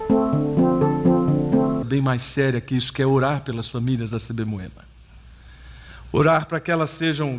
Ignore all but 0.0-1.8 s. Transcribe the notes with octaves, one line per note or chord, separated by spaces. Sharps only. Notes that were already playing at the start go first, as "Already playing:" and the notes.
Already playing: A4
A3 C4
D3
F3 C4
D3 A4
F3 C4
D3
A3 C4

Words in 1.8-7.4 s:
bem mais séria que isso, que é orar pelas famílias da CB Moema. Orar para que elas sejam